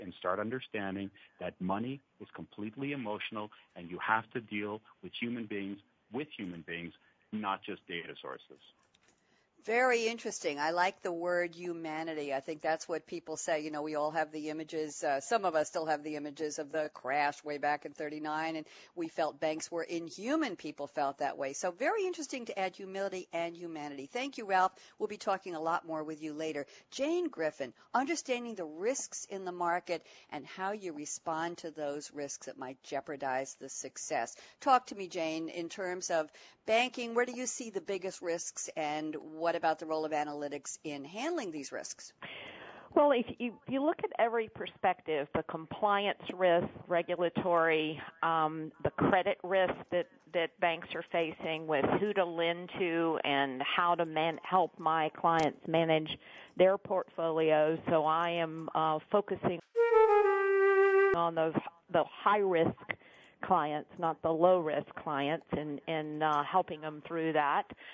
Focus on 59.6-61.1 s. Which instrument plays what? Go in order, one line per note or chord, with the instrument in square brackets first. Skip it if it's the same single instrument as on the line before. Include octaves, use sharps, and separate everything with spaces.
[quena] A#4
A4
G#4
G4